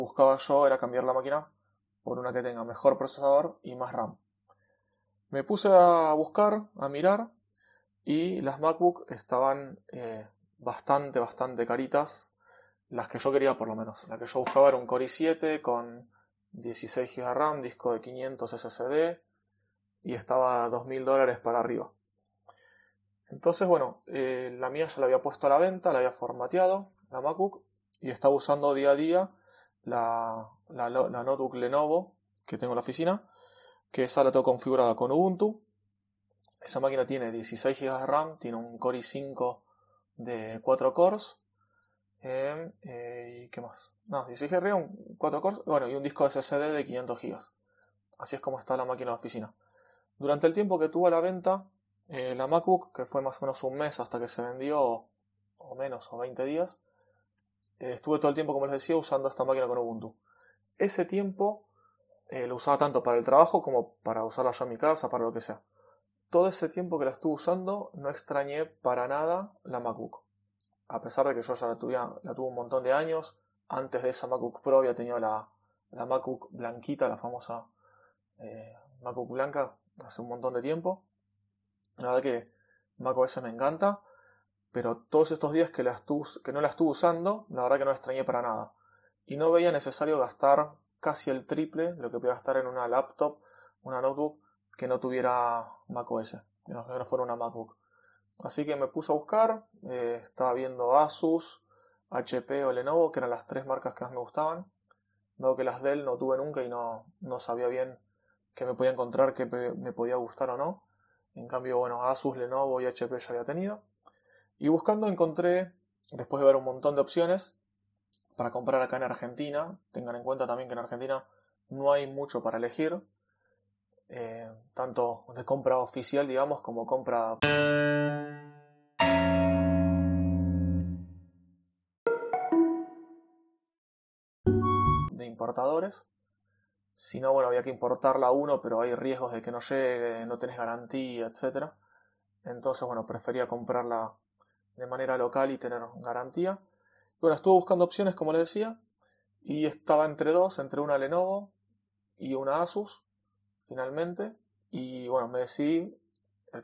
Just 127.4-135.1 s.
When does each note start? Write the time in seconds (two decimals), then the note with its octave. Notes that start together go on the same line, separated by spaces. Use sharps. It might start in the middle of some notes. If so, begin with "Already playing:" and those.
127.43 D3
129.00 F2 C#4 E5 A#5
132.07 A#4
132.33 F#5
132.52 E4
134.46 G2 A#3 D4 F#4
134.62 C#6
134.86 C#2 D3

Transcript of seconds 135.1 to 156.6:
de importadores. Si no, bueno, había que importarla uno, pero hay riesgos de que no llegue, no tenés garantía, etc. Entonces, bueno, prefería comprarla de manera local y tener garantía. Bueno, estuve buscando opciones, como les decía, y estaba entre dos, entre una Lenovo y una Asus, finalmente. Y bueno, me decidí al